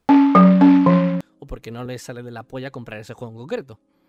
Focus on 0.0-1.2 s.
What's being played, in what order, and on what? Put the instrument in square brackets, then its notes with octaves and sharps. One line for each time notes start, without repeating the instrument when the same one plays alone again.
[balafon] C#4
F#3
C#4
F3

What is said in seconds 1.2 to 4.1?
o porque no le sale de la polla comprar ese juego en concreto.